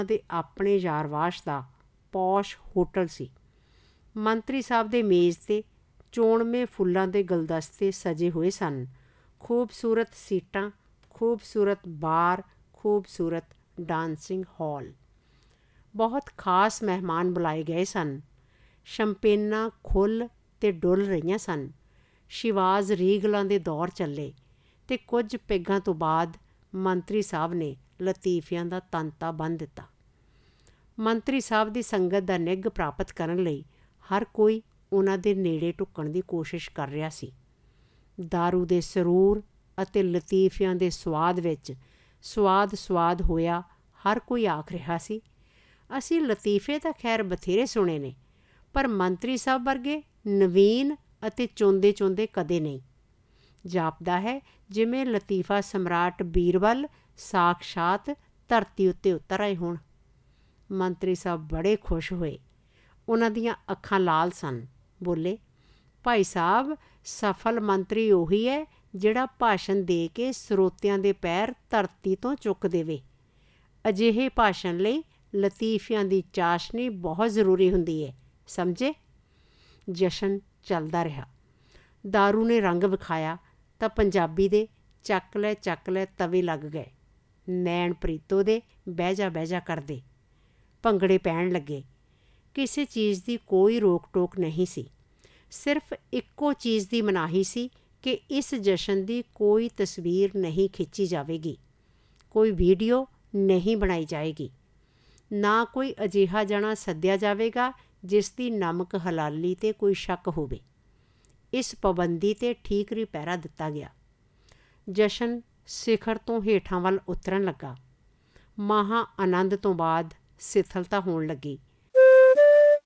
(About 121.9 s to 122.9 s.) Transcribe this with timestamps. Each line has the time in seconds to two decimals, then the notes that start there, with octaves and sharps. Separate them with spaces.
121.95 C5
122.36 D5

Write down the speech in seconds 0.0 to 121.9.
ਦੇ ਆਪਣੇ ਯਾਰਵਾਸ਼ ਦਾ ਪੌਸ਼ ਹੋਟਲ ਸੀ। ਮੰਤਰੀ ਸਾਹਿਬ ਦੇ ਮੇਜ਼ ਤੇ ਚੋਣਵੇਂ ਫੁੱਲਾਂ ਦੇ ਗਲਦਸਤੇ ਸਜੇ ਹੋਏ ਸਨ। ਖੂਬਸੂਰਤ ਸੀਟਾਂ, ਖੂਬਸੂਰਤ ਬਾਰ, ਖੂਬਸੂਰਤ ਡਾਂਸਿੰਗ ਹਾਲ। ਬਹੁਤ ਖਾਸ ਮਹਿਮਾਨ ਬੁਲਾਏ ਗਏ ਸਨ। ਸ਼ੰਪੇਨਾ ਖੁੱਲ ਤੇ ਡੁੱਲ ਰਹੀਆਂ ਸਨ। ਸ਼ਿਵਾਜ਼ ਰੀਗਲਾਂ ਦੇ ਦੌਰ ਚੱਲੇ ਤੇ ਕੁਝ ਪੈਗਾਂ ਤੋਂ ਬਾਅਦ ਮੰਤਰੀ ਸਾਹਿਬ ਨੇ ਲਤੀਫਿਆਂ ਦਾ ਤੰਤਾ ਬੰਨ ਦਿੱਤਾ। ਮੰਤਰੀ ਸਾਹਿਬ ਦੀ ਸੰਗਤ ਦਾ ਨਿੱਘ ਪ੍ਰਾਪਤ ਕਰਨ ਲਈ ਹਰ ਕੋਈ ਉਹਨਾਂ ਦੇ ਨੇੜੇ ਟੁੱਕਣ ਦੀ ਕੋਸ਼ਿਸ਼ ਕਰ ਰਿਹਾ ਸੀ। दारू ਦੇ ਸਰੂਰ ਅਤੇ ਲਤੀਫਿਆਂ ਦੇ ਸਵਾਦ ਵਿੱਚ ਸਵਾਦ ਸਵਾਦ ਹੋਇਆ ਹਰ ਕੋਈ ਆਖ ਰਿਹਾ ਸੀ। ਅਸੀਂ ਲਤੀਫੇ ਤਾਂ ਖੈਰ ਬਥੇਰੇ ਸੁਣੇ ਨੇ, ਪਰ ਮੰਤਰੀ ਸਾਹਿਬ ਵਰਗੇ ਨਵੀਨ ਅਤੇ ਚੋਂਦੇ ਚੋਂਦੇ ਕਦੇ ਨਹੀਂ। ਜਾਪਦਾ ਹੈ, ਜਿਵੇਂ ਲਤੀਫਾ ਸਮਰਾਟ ਬੀਰਬਲ ਸਾਖਸ਼ਾਤ ਧਰਤੀ ਉੱਤੇ ਉਤਰ ਆਏ ਹੋਣ। ਮੰਤਰੀ ਸਾਹਿਬ ਬੜੇ ਖੁਸ਼ ਹੋਏ। ਉਹਨਾਂ ਦੀਆਂ ਅੱਖਾਂ ਲਾਲ ਸਨ। ਬੋਲੇ, ਭਾਈ ਸਾਹਿਬ, ਸਫਲ ਮੰਤਰੀ ਉਹੀ ਹੈ ਜਿਹੜਾ ਭਾਸ਼ਣ ਦੇ ਕੇ ਸਰੋਤਿਆਂ ਦੇ ਪੈਰ ਧਰਤੀ ਤੋਂ ਚੁੱਕ ਦੇਵੇ। ਅਜਿਹੇ ਭਾਸ਼ਣ ਲਈ ਲਤੀਫਿਆਂ ਦੀ ਚਾਸ਼ਨੀ ਬਹੁਤ ਜ਼ਰੂਰੀ ਹੁੰਦੀ ਹੈ, ਸਮਝੇ? ਜਸ਼ਨ ਚੱਲਦਾ ਰਿਹਾ। दारू ਨੇ ਰੰਗ ਵਿਖਾਇਆ ਤਾਂ ਪੰਜਾਬੀ ਦੇ ਚੱਕ ਲੈ ਚੱਕ ਲੈ ਤਵੇ ਲੱਗ ਗਏ। ਨੈਣ ਪ੍ਰੀਤੋ ਦੇ ਬਹਿ ਜਾ ਬਹਿ ਜਾ ਕਰਦੇ। ਭੰਗੜੇ ਪੈਣ ਲੱਗੇ। ਕਿਸੇ ਚੀਜ਼ ਦੀ ਕੋਈ ਰੋਕ ਟੋਕ ਨਹੀਂ ਸੀ। ਸਿਰਫ ਇੱਕੋ ਚੀਜ਼ ਦੀ ਮਨਾਹੀ ਸੀ ਕਿ ਇਸ ਜਸ਼ਨ ਦੀ ਕੋਈ ਤਸਵੀਰ ਨਹੀਂ ਖਿੱਚੀ ਜਾਵੇਗੀ। ਕੋਈ ਵੀਡੀਓ ਨਹੀਂ ਬਣਾਈ ਜਾਏਗੀ। ਨਾ ਕੋਈ ਅਜੀਹਾ ਜਣਾ ਸੱਦਿਆ ਜਾਵੇਗਾ ਜਿਸ ਦੀ ਨਮਕ ਹਲਾਲੀ ਤੇ ਕੋਈ ਸ਼ੱਕ ਹੋਵੇ। ਇਸ ਪਾਬੰਦੀ ਤੇ ਠੀਕ ਰੀ ਪਹਿਰਾ ਦਿੱਤਾ ਗਿਆ। ਜਸ਼ਨ ਸਿਖਰ ਤੋਂ ਹੇਠਾਂ ਵੱਲ ਉਤਰਨ ਲੱਗਾ। ਮਹਾ ਆਨੰਦ ਤੋਂ ਬਾਅਦ ਸਿਥਲਤਾ ਹੋਣ ਲੱਗੀ।